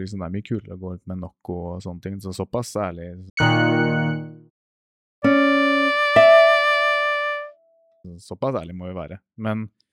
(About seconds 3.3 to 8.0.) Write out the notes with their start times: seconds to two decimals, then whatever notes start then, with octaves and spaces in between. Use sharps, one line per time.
3.37 A#2 D#3 F#6 C#7
5.24 C#4 D5
6.16 E5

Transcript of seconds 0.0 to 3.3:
Liksom. Det er mye kulere å gå rundt med Nocco og sånne ting. Så såpass ærlig,